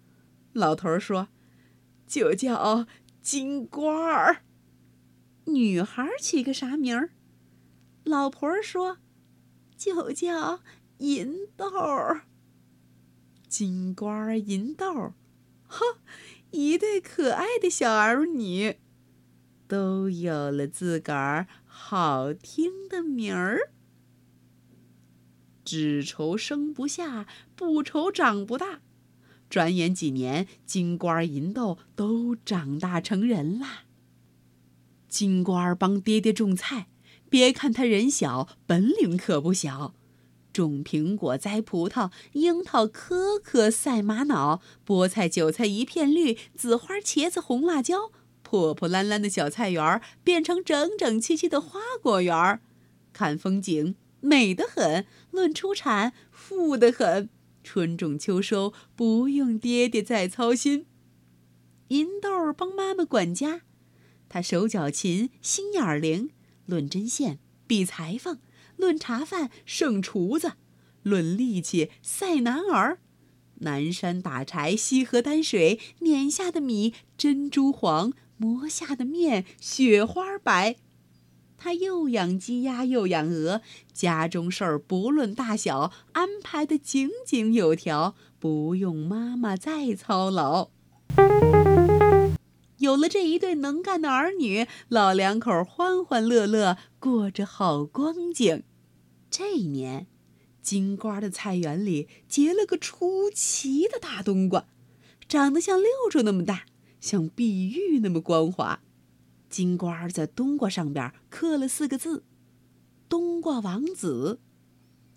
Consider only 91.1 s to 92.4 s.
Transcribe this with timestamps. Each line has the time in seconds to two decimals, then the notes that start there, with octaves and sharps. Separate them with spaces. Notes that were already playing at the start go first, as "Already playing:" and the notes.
Already playing: C2 C3 D#3
91.18 G4
91.30 G#4
91.42 F2 D#3 A#4
91.53 G#4
91.66 G4
91.77 F4
91.89 G#4
92.01 G#4
92.12 G4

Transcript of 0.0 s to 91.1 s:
老头说：“就叫金瓜儿。”女孩取个啥名儿？老婆说：“就叫银豆儿。”金瓜儿、银豆儿，呵，一对可爱的小儿女，都有了自个儿好听的名儿。只愁生不下，不愁长不大。转眼几年，金瓜银豆都长大成人啦。金瓜帮爹爹种菜，别看他人小，本领可不小。种苹果，栽葡萄，樱桃颗颗赛玛瑙，菠菜、韭菜一片绿，紫花、茄子、红辣椒，破破烂烂的小菜园变成整整齐齐的花果园。看风景。美得很，论出产富得很，春种秋收，不用爹爹再操心。银豆儿帮妈妈管家，他手脚勤，心眼儿灵，论针线比裁缝，论茶饭胜厨子，论力气赛男儿。南山打柴，西河担水，碾下的米珍珠黄，磨下的面雪花白。他又养鸡鸭又养鹅，家中事儿不论大小，安排的井井有条，不用妈妈再操劳。